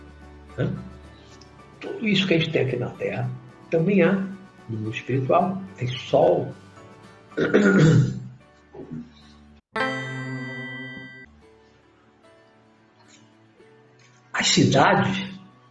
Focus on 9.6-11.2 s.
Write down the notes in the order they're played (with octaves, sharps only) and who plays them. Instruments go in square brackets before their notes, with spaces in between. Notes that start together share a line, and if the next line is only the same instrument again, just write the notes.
[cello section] C3 [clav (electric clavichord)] A3 C4 [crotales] G6 B6 G7